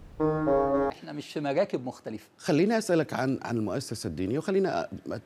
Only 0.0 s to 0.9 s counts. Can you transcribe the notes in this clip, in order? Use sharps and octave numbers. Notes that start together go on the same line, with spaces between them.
D#3
C#3
C#3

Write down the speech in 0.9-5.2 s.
إحنا مش في مراكب مختلفة خليني أسألك عن عن المؤسسة الدينية وخلينا